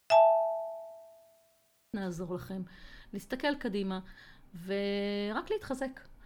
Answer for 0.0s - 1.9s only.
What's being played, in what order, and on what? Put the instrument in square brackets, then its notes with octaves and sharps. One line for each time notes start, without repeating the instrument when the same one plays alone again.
[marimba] E5 G#5 A5